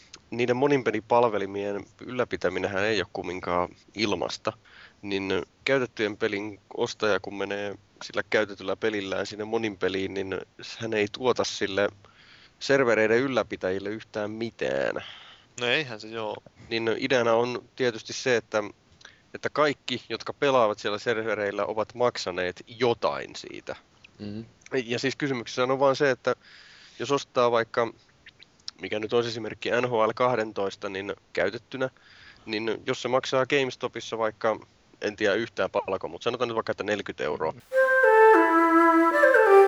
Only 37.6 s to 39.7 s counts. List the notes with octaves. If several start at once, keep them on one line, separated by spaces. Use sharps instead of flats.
C5
A4
E4
D5
C5
A4
G4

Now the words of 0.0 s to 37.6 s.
niiden moninpelipalvelimien ylläpitäminenhän ei ole kumminkaan ilmasta. Niin käytettyjen pelin ostaja, kun menee sillä käytetyllä pelillään sinne moninpeliin, niin hän ei tuota sille servereiden ylläpitäjille yhtään mitään. No eihän se joo. Niin ideana on tietysti se, että, että kaikki, jotka pelaavat siellä servereillä, ovat maksaneet jotain siitä. Mm-hmm. Ja siis kysymyksessä on vaan se, että jos ostaa vaikka, mikä nyt olisi esimerkki NHL 12, niin käytettynä, niin jos se maksaa GameStopissa vaikka, en tiedä yhtään palko, mutta sanotaan nyt vaikka, että 40 euroa.